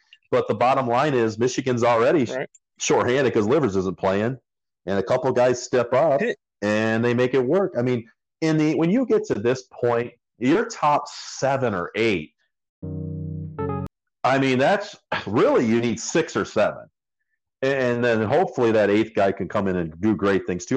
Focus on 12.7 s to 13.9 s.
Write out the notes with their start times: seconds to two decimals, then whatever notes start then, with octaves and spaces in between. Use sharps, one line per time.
12.83 F#2 D#3 F#3
13.59 F#2 C#3 F#3 A4
13.69 G#4